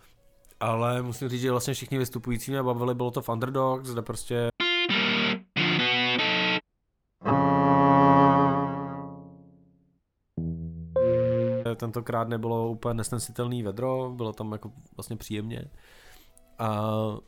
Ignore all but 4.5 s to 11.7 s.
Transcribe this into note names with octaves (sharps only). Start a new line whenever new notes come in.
F4
G3 A#3
D3 F3
B3 F#4
D#4 A4
F2 C#3
E2
A#2 C5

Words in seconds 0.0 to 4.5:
Ale musím říct, že vlastně všichni vystupující mě bavili, bylo to v Underdogs, kde prostě